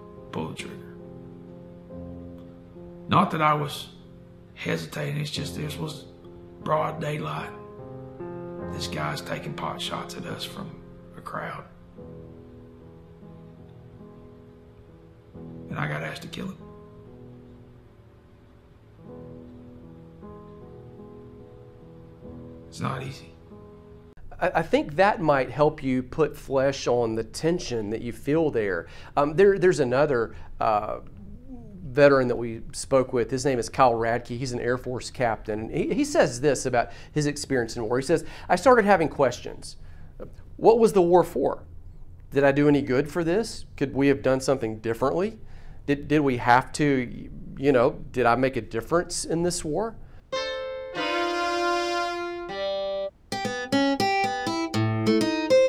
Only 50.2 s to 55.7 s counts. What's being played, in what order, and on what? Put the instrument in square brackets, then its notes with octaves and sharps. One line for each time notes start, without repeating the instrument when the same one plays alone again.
[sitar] A4 C5
[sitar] D4 D#4 B4 [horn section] F4
[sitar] G3
[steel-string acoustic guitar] G4
B3
C#4
G4
B3
E4
A2
A3
D#4
C5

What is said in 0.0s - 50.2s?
pull the trigger. Not that I was hesitating, it's just this was broad daylight. This guy's taking pot shots at us from a crowd. And I got asked to kill him. It's not easy. I think that might help you put flesh on the tension that you feel there. Um, there there's another uh, veteran that we spoke with. His name is Kyle Radke. He's an Air Force captain. He, he says this about his experience in war. He says, I started having questions. What was the war for? Did I do any good for this? Could we have done something differently? Did, did we have to, you know, did I make a difference in this war?